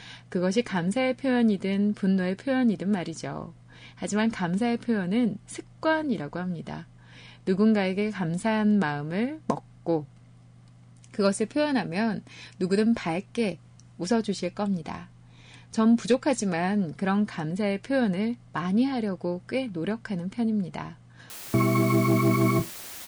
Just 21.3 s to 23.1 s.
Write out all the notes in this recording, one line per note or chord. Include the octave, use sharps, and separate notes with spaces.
B2 G3 E4 C#6